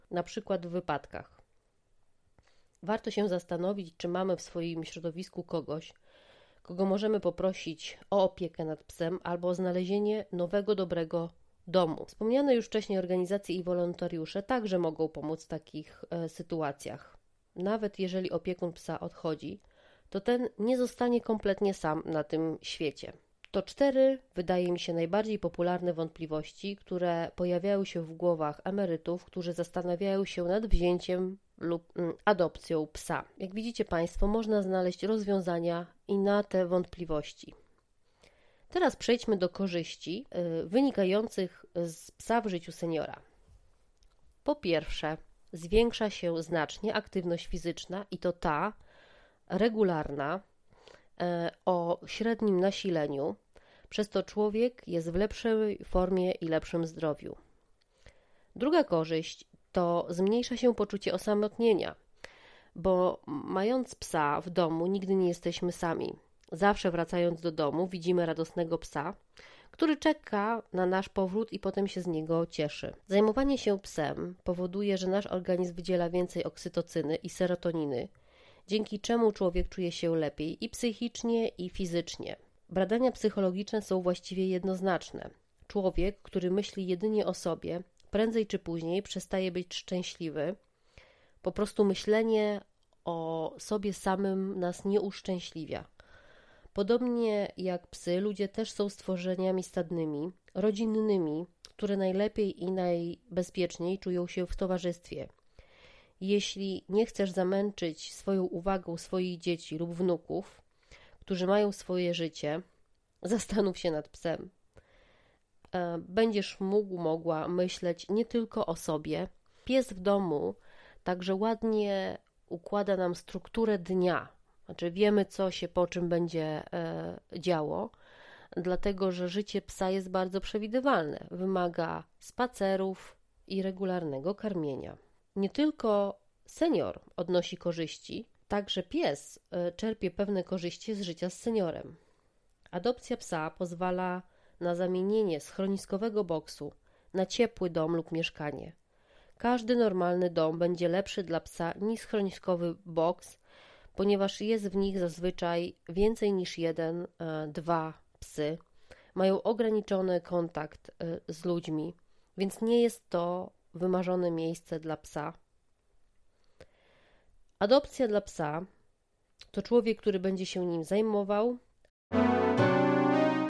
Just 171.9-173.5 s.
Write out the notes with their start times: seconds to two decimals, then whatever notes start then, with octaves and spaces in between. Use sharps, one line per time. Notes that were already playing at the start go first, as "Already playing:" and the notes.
172.11 F#2 A3 B3
172.57 C3 F#3 D4 F#4
173.11 D#4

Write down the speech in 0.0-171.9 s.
na przykład w wypadkach. Warto się zastanowić, czy mamy w swoim środowisku kogoś, kogo możemy poprosić o opiekę nad psem albo o znalezienie nowego, dobrego domu. Wspomniane już wcześniej organizacje i wolontariusze także mogą pomóc w takich e, sytuacjach. Nawet jeżeli opiekun psa odchodzi, to ten nie zostanie kompletnie sam na tym świecie. To cztery, wydaje mi się, najbardziej popularne wątpliwości, które pojawiają się w głowach emerytów, którzy zastanawiają się nad wzięciem lub mm, adopcją psa. Jak widzicie Państwo, można znaleźć rozwiązania i na te wątpliwości. Teraz przejdźmy do korzyści y, wynikających z psa w życiu seniora. Po pierwsze, zwiększa się znacznie aktywność fizyczna i to ta regularna, e, o średnim nasileniu, przez to człowiek jest w lepszej formie i lepszym zdrowiu. Druga korzyść to zmniejsza się poczucie osamotnienia, bo mając psa w domu nigdy nie jesteśmy sami. Zawsze wracając do domu widzimy radosnego psa, który czeka na nasz powrót i potem się z niego cieszy. Zajmowanie się psem powoduje, że nasz organizm wydziela więcej oksytocyny i serotoniny, dzięki czemu człowiek czuje się lepiej i psychicznie, i fizycznie. Badania psychologiczne są właściwie jednoznaczne. Człowiek, który myśli jedynie o sobie, prędzej czy później przestaje być szczęśliwy. Po prostu myślenie o sobie samym nas nie uszczęśliwia. Podobnie jak psy, ludzie też są stworzeniami stadnymi, rodzinnymi, które najlepiej i najbezpieczniej czują się w towarzystwie. Jeśli nie chcesz zamęczyć swoją uwagą swoich dzieci lub wnuków, którzy mają swoje życie, zastanów się nad psem. E, będziesz mógł, mogła myśleć nie tylko o sobie. Pies w domu także ładnie układa nam strukturę dnia. Znaczy wiemy, co się po czym będzie e, działo, dlatego że życie psa jest bardzo przewidywalne. Wymaga spacerów i regularnego karmienia. Nie tylko senior odnosi korzyści, także pies e, czerpie pewne korzyści z życia z seniorem. Adopcja psa pozwala na zamienienie schroniskowego boksu na ciepły dom lub mieszkanie. Każdy normalny dom będzie lepszy dla psa niż schroniskowy boks, ponieważ jest w nich zazwyczaj więcej niż jeden, e, dwa psy. Mają ograniczony kontakt e, z ludźmi, więc nie jest to wymarzone miejsce dla psa. Adopcja dla psa to człowiek, który będzie się nim zajmował,